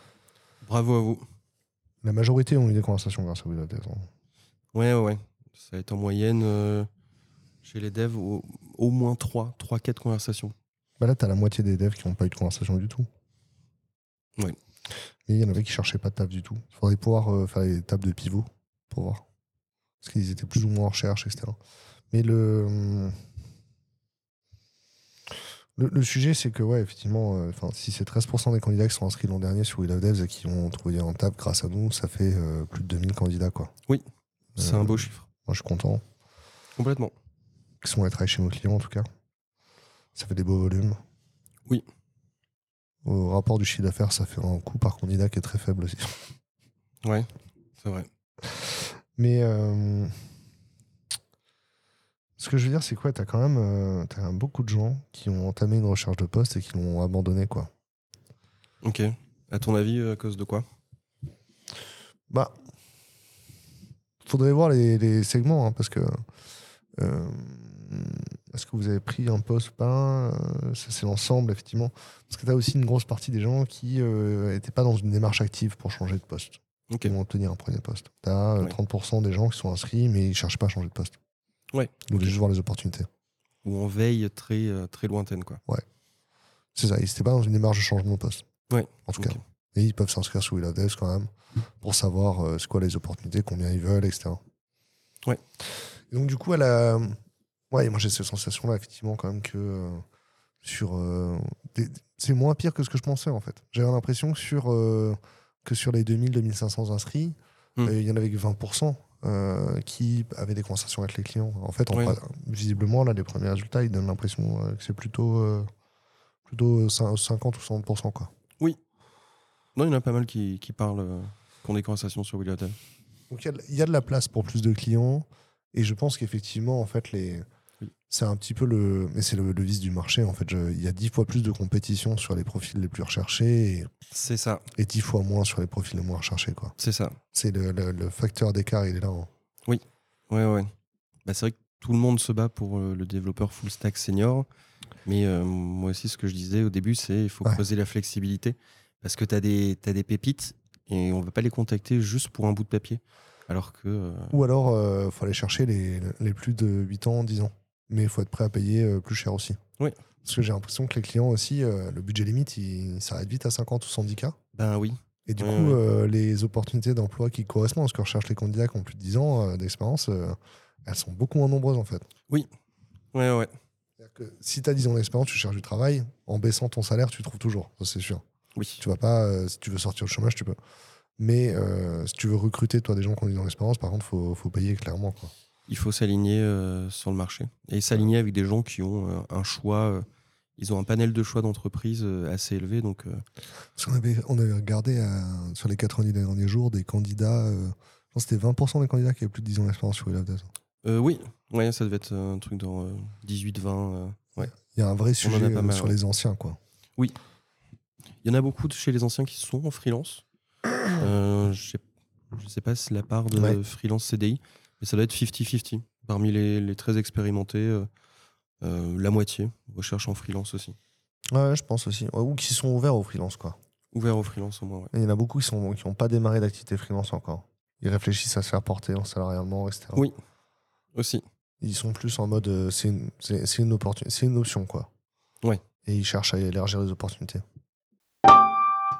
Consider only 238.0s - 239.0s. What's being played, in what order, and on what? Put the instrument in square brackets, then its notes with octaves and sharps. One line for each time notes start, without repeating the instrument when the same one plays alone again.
[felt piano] G5 D6